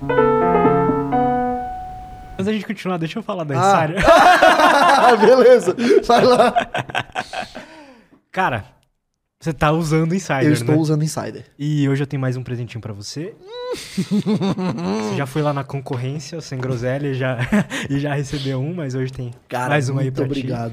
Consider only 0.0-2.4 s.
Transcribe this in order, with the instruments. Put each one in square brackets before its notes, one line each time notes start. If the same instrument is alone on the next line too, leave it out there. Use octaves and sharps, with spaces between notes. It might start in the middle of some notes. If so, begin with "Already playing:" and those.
Already playing: [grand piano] C#3
B4
B3 A4
F3
G#4
C#3 A4
C#3
B3 F#5